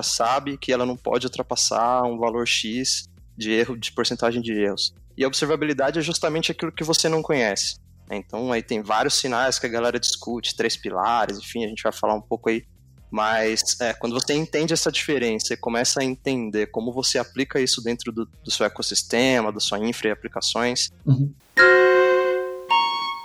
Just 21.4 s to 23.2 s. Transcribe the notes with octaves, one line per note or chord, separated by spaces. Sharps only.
F#4 C5 F6 G#6 A#6
A#5 C#6